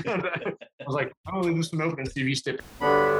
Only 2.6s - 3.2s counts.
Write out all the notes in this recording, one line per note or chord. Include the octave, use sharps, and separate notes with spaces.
G2 D3 F#3 B3 D4 B5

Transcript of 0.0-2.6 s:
Gonna, I was like, I'm to leave this one open and see if you step